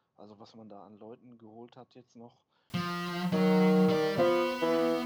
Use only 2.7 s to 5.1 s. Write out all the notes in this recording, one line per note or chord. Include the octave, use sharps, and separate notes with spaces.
F3
D#3 F#3
G3 D5
F3 B3
E3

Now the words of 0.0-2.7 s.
Also was man da an Leuten geholt hat jetzt noch.